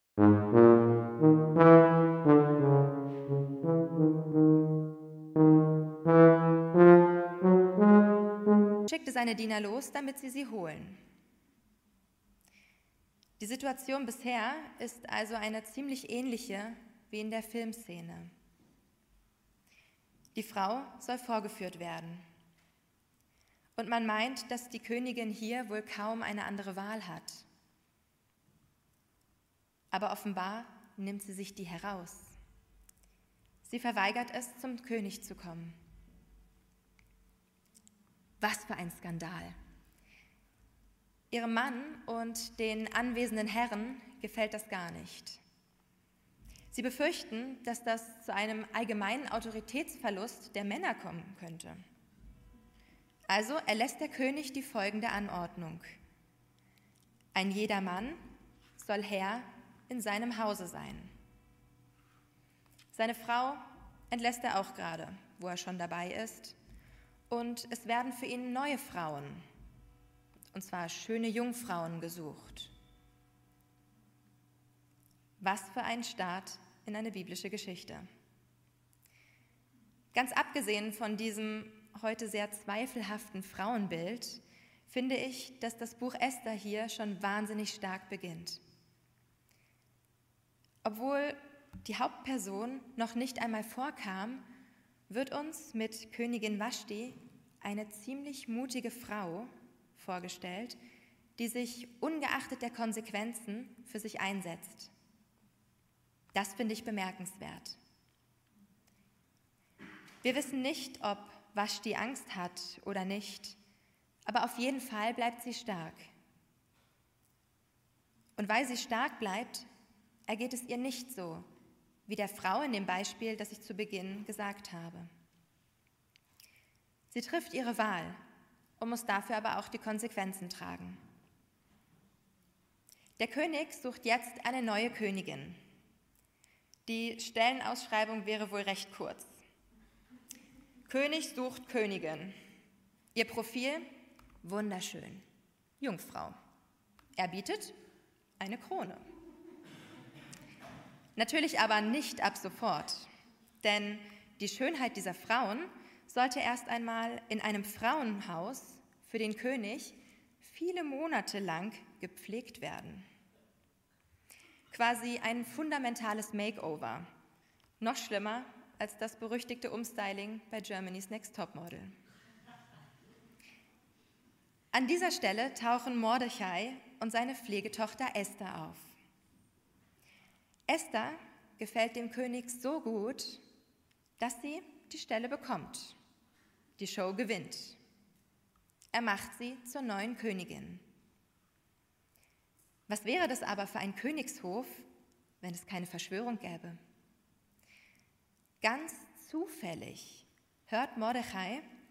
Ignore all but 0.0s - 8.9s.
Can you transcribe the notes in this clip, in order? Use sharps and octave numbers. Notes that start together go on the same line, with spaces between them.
G#2
A#2
D#3
E3
D3
C#3
C#3
E3
D#3
D#3
D#3
E3
F3
F#3
G#3
G#3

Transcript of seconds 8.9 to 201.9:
schickte seine Diener los, damit sie sie holen. Die Situation bisher ist also eine ziemlich ähnliche wie in der Filmszene. Die Frau soll vorgeführt werden. Und man meint, dass die Königin hier wohl kaum eine andere Wahl hat. Aber offenbar nimmt sie sich die heraus. Sie verweigert es, zum König zu kommen. Was für ein Skandal. Ihrem Mann und den anwesenden Herren gefällt das gar nicht. Sie befürchten, dass das zu einem allgemeinen Autoritätsverlust der Männer kommen könnte. Also erlässt der König die folgende Anordnung. Ein jeder Mann soll Herr in seinem Hause sein. Seine Frau entlässt er auch gerade, wo er schon dabei ist. Und es werden für ihn neue Frauen, und zwar schöne Jungfrauen gesucht. Was für ein Start in eine biblische Geschichte. Ganz abgesehen von diesem heute sehr zweifelhaften Frauenbild, finde ich, dass das Buch Esther hier schon wahnsinnig stark beginnt. Obwohl die Hauptperson noch nicht einmal vorkam, wird uns mit Königin Vashti eine ziemlich mutige Frau vorgestellt, die sich ungeachtet der Konsequenzen für sich einsetzt. Das finde ich bemerkenswert. Wir wissen nicht, ob Vashti Angst hat oder nicht, aber auf jeden Fall bleibt sie stark. Und weil sie stark bleibt, ergeht es ihr nicht so, wie der Frau in dem Beispiel, das ich zu Beginn gesagt habe. Sie trifft ihre Wahl und muss dafür aber auch die Konsequenzen tragen. Der König sucht jetzt eine neue Königin. Die Stellenausschreibung wäre wohl recht kurz. König sucht Königin. Ihr Profil wunderschön. Jungfrau. Er bietet eine Krone. Natürlich aber nicht ab sofort, denn die Schönheit dieser Frauen sollte erst einmal in einem Frauenhaus für den König viele Monate lang gepflegt werden quasi ein fundamentales Makeover. Noch schlimmer als das berüchtigte Umstyling bei Germany's Next Topmodel. An dieser Stelle tauchen Mordechai und seine Pflegetochter Esther auf. Esther gefällt dem König so gut, dass sie die Stelle bekommt, die Show gewinnt. Er macht sie zur neuen Königin. Was wäre das aber für ein Königshof, wenn es keine Verschwörung gäbe? Ganz zufällig hört Mordechai,